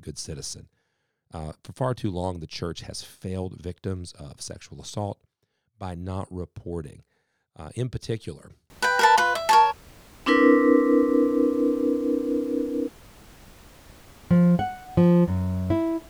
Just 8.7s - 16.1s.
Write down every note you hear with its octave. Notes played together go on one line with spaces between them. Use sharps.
B4 G5
A#4 B4 A5
F4 B4
E5
A#4 C#5 A5
C4 D4 E4 A#4 B4
F3
F#5
F3
F#2
E4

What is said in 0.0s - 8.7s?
good citizen. Uh, for far too long, the church has failed victims of sexual assault by not reporting. Uh, in particular,